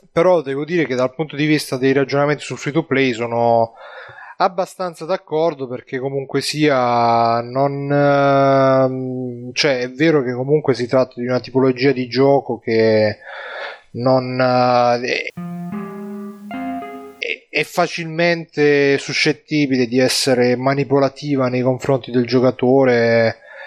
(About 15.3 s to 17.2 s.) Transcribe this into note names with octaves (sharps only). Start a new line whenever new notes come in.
F3
G#3 G4
C4 F5
G#4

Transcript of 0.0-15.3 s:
Però devo dire che dal punto di vista dei ragionamenti sul free to play sono abbastanza d'accordo perché comunque sia non uh, cioè è vero che comunque si tratta di una tipologia di gioco che non uh,